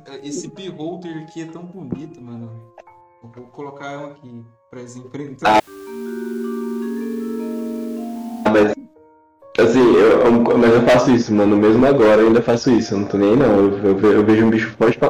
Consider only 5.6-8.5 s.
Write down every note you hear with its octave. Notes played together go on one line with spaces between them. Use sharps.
D4 G4
A#3 G4
F4 F#4
A#3 G4
D4
A#3
C#4 G#4
A#3 A4
G#4
E4
A4
A#3 D#5
C#4
A#3
C4 F5
A3
F#5